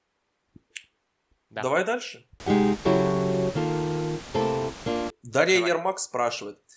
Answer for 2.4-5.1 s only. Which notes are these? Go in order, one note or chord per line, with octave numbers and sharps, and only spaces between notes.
C3 G#3 D#4 G4 F#5
C#3 F#3 E4 F#4 G4 A4
D#3 A#3 F4 A4
C3 A3 A#3 C4 E4 A4
A#3 D4 F4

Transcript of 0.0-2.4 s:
Да. Давай дальше.